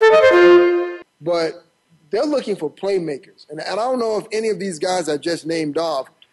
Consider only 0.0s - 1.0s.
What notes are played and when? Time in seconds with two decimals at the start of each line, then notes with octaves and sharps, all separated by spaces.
0.01 A4
0.11 D#5
0.22 C5
0.32 F4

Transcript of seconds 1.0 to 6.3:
but they're looking for playmakers. And, and I don't know if any of these guys I just named off